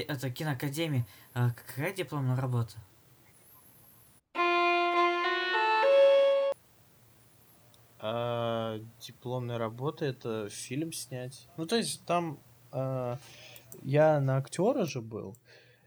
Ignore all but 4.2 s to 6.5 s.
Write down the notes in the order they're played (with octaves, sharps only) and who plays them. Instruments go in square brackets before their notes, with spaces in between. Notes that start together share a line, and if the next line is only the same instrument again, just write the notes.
[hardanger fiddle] F4
F4
F#4
A4
C#5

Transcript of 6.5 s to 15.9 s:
А, дипломная работа это фильм снять. Ну, то есть там а, я на актера же был,